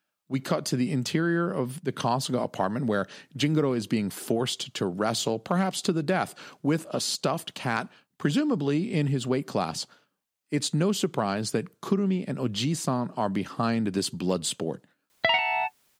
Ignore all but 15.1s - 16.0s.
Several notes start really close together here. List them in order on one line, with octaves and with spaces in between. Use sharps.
E5 A#5 F#5 A5